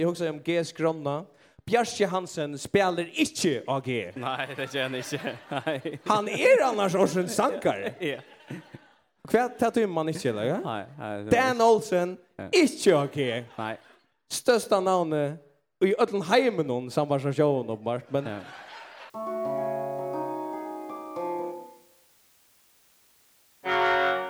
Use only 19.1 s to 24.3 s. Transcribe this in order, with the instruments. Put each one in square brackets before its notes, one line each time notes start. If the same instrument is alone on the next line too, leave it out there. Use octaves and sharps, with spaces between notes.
[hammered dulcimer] A3
F#4
C#3
G#4
F#3
D#4
G#4
D6
F3
B3
[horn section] C#3 F#3 A#3